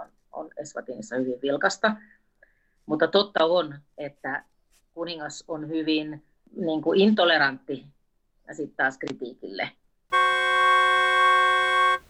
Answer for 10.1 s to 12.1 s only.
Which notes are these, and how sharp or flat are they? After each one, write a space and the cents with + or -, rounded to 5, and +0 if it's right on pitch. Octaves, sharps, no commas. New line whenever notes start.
F#4 +0 C5 +0 C#6 +0